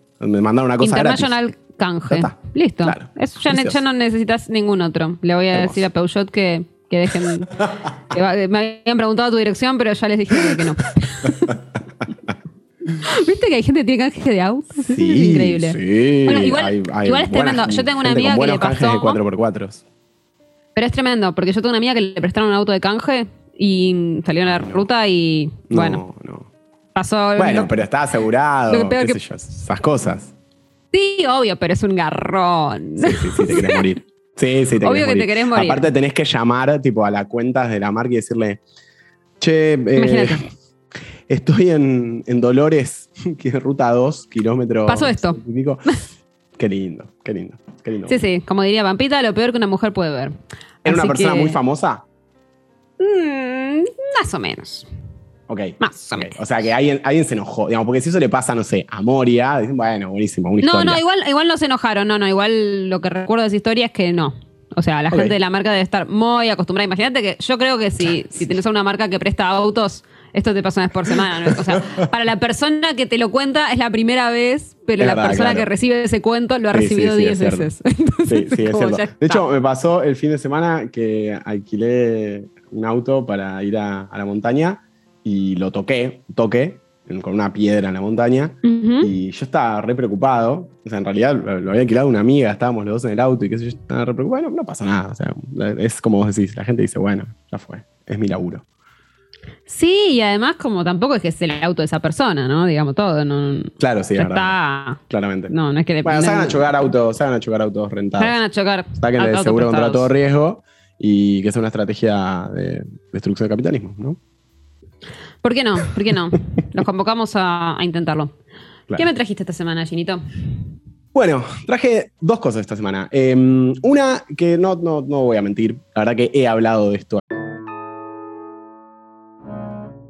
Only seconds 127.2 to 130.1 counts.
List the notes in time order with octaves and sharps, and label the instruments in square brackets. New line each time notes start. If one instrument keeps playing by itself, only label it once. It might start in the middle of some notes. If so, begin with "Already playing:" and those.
[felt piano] A2 [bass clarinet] D3 [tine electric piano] A#3 E4 A6
[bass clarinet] G#4 [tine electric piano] A5 D#6
[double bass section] A#1 C#3 [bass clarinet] G#3